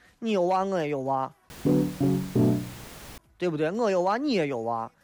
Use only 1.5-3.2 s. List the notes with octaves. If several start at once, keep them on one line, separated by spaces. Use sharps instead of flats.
D3 F#3 B3
C#3 F#3 C#4
B2 F#3 A3 D4